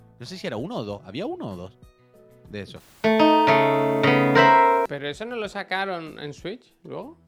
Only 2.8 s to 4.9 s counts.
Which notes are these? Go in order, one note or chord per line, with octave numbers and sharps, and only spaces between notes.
A3
D#4
C#3 A3
C#3 B3
A#4 C5 E5 B5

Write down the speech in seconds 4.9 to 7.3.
Pero eso no lo sacaron en Switch luego.